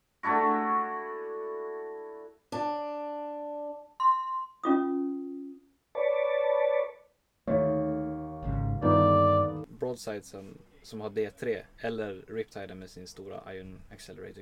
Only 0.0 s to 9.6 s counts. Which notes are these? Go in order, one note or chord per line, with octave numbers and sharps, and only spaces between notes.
A3 D4 E4 F#4
D4
C6
C#4 F4 D#6
B4 C#5 D5 A5
D#2 A3 C#5
G#1 G#2 C#3
G2 D#3 B3 D#4 A4 D5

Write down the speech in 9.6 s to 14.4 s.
Broadsidesen som har D3. Eller Riptide med sin stora Iron Accelerator.